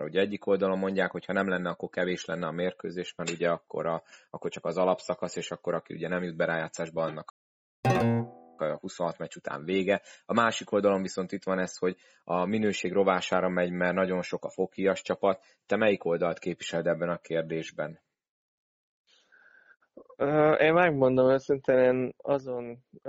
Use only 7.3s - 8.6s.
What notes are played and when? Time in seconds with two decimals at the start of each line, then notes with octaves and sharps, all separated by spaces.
7.85 C3
7.90 F#3
7.95 E2
8.00 A#2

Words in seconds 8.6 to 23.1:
a 26 meccs után vége. A másik oldalon viszont itt van ez, hogy a minőség rovására megy, mert nagyon sok a fokias csapat. Te melyik oldalt képviseled ebben a kérdésben? Én megmondom őszintén, én azon